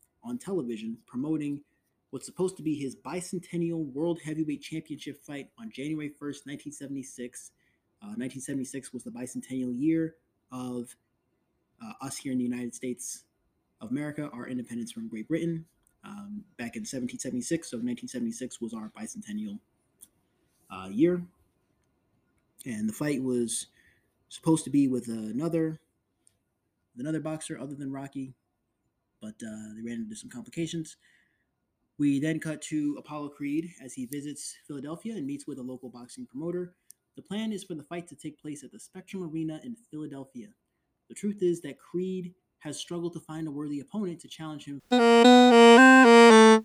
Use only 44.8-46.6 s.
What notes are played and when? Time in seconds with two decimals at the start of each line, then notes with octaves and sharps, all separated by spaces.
44.91 B3
44.99 A#3
45.24 B3
45.51 A#3
45.78 C4
46.04 A#3
46.31 A3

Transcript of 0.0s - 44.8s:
on television promoting what's supposed to be his bicentennial world heavyweight championship fight on January 1st, 1976. Uh, 1976 was the bicentennial year of uh, us here in the United States of America, our independence from Great Britain um, back in 1776. So 1976 was our bicentennial uh, year, and the fight was supposed to be with another another boxer other than Rocky, but uh, they ran into some complications. We then cut to Apollo Creed as he visits Philadelphia and meets with a local boxing promoter. The plan is for the fight to take place at the Spectrum Arena in Philadelphia. The truth is that Creed has struggled to find a worthy opponent to challenge him